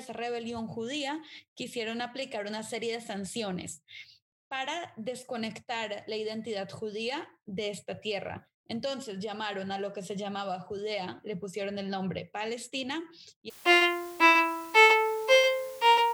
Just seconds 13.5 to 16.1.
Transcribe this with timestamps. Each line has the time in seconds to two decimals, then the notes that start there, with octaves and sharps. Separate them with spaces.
13.66 F4
14.20 E4
14.75 A4
15.29 C5
15.82 A#4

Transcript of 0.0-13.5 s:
esa rebelión judía, quisieron aplicar una serie de sanciones para desconectar la identidad judía de esta tierra. Entonces llamaron a lo que se llamaba Judea, le pusieron el nombre Palestina, y